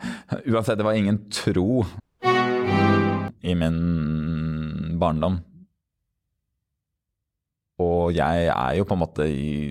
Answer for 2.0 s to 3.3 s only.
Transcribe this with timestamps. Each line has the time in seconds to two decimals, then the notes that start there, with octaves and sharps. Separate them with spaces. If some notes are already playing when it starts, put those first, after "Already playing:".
2.24 B2 G#3 B3 F#4
2.66 G2 E3 G#3 C4 G4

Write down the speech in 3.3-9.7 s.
i min barndom. Og jeg er jo på en måte i